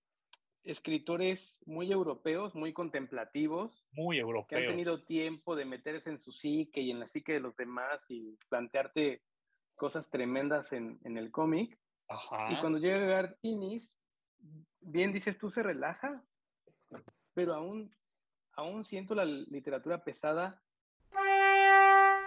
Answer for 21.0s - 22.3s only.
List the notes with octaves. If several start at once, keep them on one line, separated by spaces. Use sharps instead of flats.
G4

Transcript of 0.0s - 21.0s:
escritores muy europeos, muy contemplativos. Muy europeos. Que han tenido tiempo de meterse en su psique y en la psique de los demás y plantearte cosas tremendas en, el cómic. Y cuando llega Garth bien dices tú, se relaja, pero aún, aún siento la literatura pesada.